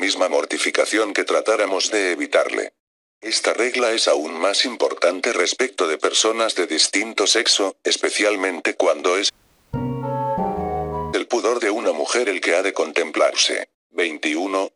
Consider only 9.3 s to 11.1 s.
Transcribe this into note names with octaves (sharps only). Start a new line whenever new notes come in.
C3 B3 C#4 A#4
A4 C#5
G#2 F#3 G3 G5
D#2 F#5
B5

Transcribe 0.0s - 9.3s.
misma mortificación que tratáramos de evitarle. Esta regla es aún más importante respecto de personas de distinto sexo, especialmente cuando es